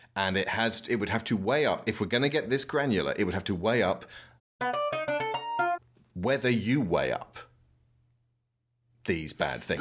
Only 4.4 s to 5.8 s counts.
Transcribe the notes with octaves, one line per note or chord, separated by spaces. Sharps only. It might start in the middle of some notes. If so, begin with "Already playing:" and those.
B3
D5
D#4
D4
A4
A#5
F4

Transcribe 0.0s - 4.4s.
and it has it would have to weigh up. If we're going to get this granular, it would have to weigh up